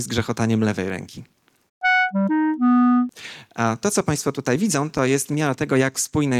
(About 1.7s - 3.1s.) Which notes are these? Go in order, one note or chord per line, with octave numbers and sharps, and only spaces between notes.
F#5
G3
D#4
B3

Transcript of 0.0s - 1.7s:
z grzechotaniem lewej ręki.